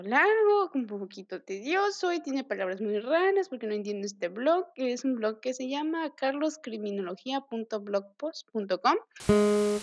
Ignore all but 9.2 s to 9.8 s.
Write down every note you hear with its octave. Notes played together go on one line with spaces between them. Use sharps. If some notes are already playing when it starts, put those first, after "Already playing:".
G#3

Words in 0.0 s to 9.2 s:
largo, un poquito tedioso y tiene palabras muy raras porque no entiendo este blog, que es un blog que se llama carloscriminología.blogpost.com